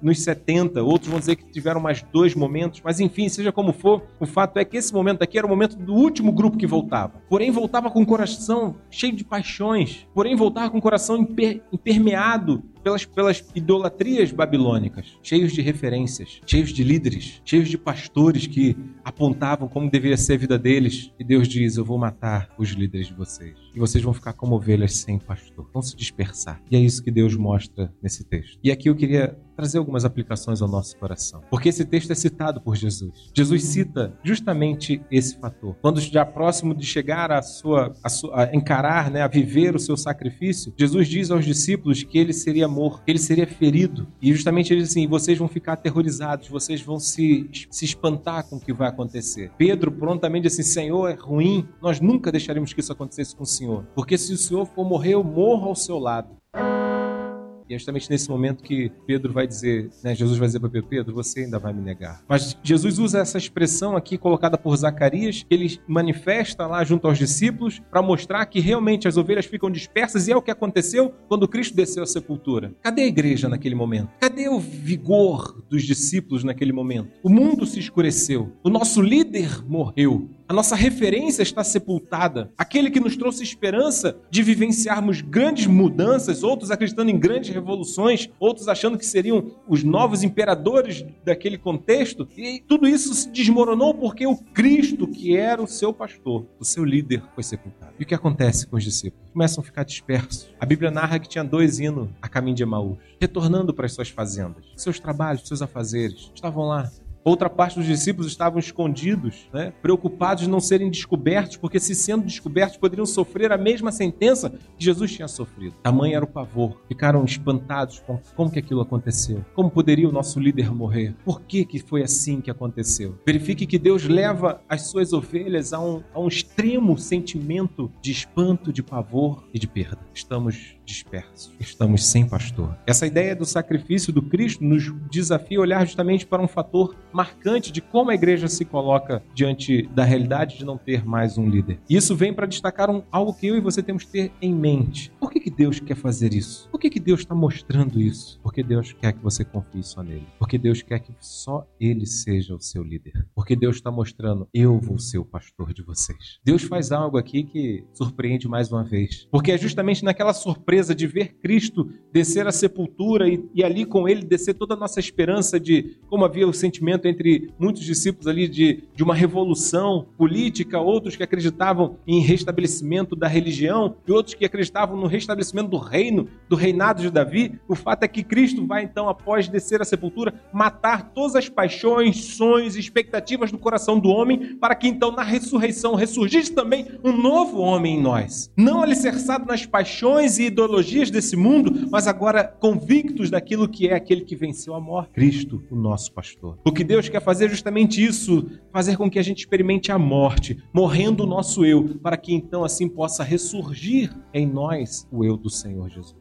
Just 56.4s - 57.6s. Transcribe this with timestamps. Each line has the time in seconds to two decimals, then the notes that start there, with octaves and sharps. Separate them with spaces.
56.54 G#3 B3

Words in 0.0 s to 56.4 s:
nos 70. Outros vão dizer que tiveram mais dois momentos, mas enfim, seja como for, o fato é que esse momento aqui era o momento do último grupo que voltava. Porém, voltava com o coração cheio de paixões, porém, voltava com o coração imper impermeado pelas, pelas idolatrias babilônicas, cheios de referências, cheios de líderes, cheios de pastores que apontavam como deveria ser a vida deles. E Deus diz: Eu vou matar os líderes de vocês. E vocês vão ficar como ovelhas sem pastor, vão se dispersar. E é isso que Deus mostra nesse texto. E aqui eu queria trazer algumas aplicações ao nosso coração. Porque esse texto é citado por Jesus. Jesus cita justamente esse fator. Quando já próximo de chegar a sua, a, sua, a encarar, né, a viver o seu sacrifício, Jesus diz aos discípulos que ele seria morto, que ele seria ferido. E justamente ele diz assim: vocês vão ficar aterrorizados, vocês vão se, se espantar com o que vai acontecer. Pedro prontamente diz assim: Senhor, é ruim, nós nunca deixaremos que isso acontecesse com o Senhor. Porque se o Senhor for morrer, eu morro ao seu lado.